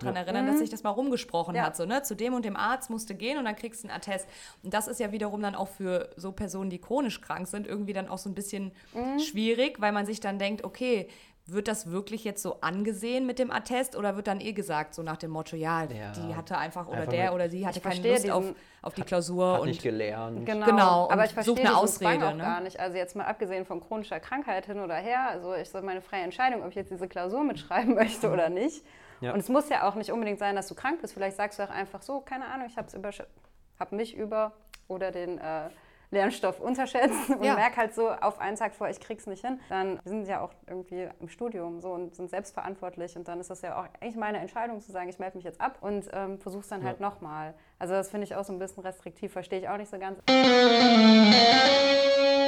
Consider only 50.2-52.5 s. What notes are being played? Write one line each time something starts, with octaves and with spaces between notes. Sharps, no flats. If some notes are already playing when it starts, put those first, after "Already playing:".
C4
C4
B3
A#3
B3
A#3
A3
G#3
B3
A#3
C4
C#4